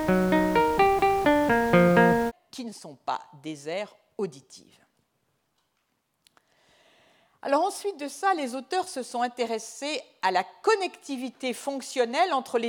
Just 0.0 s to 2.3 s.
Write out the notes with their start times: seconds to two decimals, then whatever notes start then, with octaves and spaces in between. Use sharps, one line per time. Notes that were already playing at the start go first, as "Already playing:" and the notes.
Already playing: D#4
0.08 F#3
0.32 D#4
0.55 A#4
0.79 G4
1.02 G4
1.26 D4
1.50 A#3
1.73 F3
1.97 A#3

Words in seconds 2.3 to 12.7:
qui ne sont pas des aires auditives. Alors ensuite de ça, les auteurs se sont intéressés à la connectivité fonctionnelle entre les